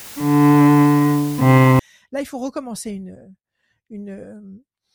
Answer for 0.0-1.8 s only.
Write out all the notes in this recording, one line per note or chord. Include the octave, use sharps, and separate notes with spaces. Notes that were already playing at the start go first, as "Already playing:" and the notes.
D3
C3